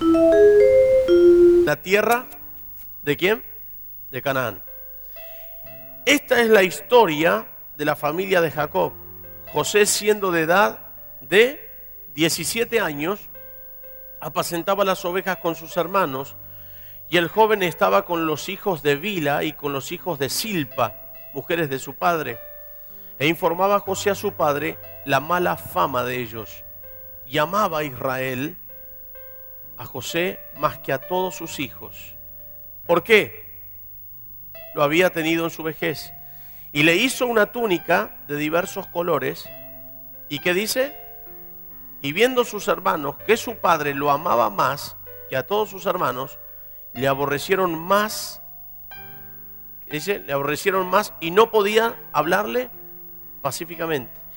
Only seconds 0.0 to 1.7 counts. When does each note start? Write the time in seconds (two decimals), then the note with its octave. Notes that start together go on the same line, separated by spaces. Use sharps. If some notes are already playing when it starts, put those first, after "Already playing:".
0.01 E4
0.14 E5
0.32 G#4
0.60 C5
1.08 F4